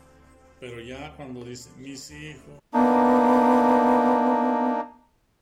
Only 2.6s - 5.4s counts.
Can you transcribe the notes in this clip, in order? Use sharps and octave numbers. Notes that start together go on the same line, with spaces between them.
A#3 B3 D4 D#4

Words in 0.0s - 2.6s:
pero ya cuando dice mis hijos,